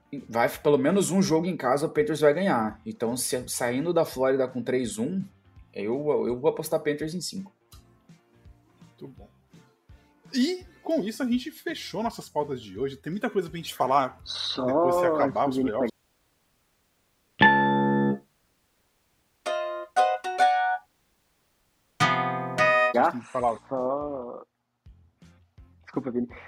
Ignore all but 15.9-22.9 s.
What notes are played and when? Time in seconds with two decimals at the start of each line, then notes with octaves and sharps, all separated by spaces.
17.41 C#2 A5
19.46 F4 C5 D#5
19.96 B4 C5 D#5 F#5
20.24 F#4 A#5
20.38 D5 F#5 G#5 A#5
22.00 C3 F3 B3
22.58 B3 D#5